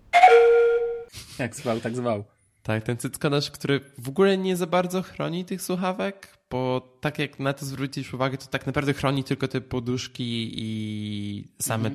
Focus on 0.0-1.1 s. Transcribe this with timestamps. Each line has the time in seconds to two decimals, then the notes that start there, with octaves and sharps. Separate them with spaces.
0.13 F5
0.21 F#5
0.29 A#4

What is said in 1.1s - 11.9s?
Jak zwał, tak zwał. Tak, ten cyckonosz, który w ogóle nie za bardzo chroni tych słuchawek, bo tak jak na to zwrócisz uwagę, to tak naprawdę chroni tylko te poduszki i same mhm.